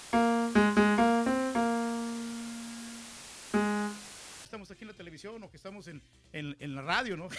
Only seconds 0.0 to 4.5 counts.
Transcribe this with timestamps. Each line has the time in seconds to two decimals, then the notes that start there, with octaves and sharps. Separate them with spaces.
0.13 A#3
0.55 G#3
0.77 G#3
0.98 A#3
1.26 C4
1.55 A#3
3.54 G#3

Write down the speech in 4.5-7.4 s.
estamos aquí en la televisión o que estamos en, en- en la radio, ¿no?